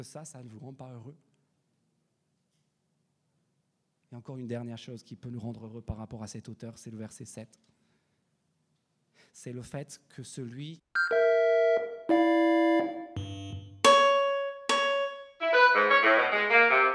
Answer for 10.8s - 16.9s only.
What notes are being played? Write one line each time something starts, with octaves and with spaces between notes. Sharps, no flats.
F6 G6
A#4 E5
E4 D5 F5
G2
C#5
C#5
E4
B4
G#2
C#5
A2
B2
G#3
A#3
C3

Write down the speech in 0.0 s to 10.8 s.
ça, ça ne vous rend pas heureux? Et encore une dernière chose qui peut nous rendre heureux par rapport à cet auteur, c'est le verset 7. C'est le fait que celui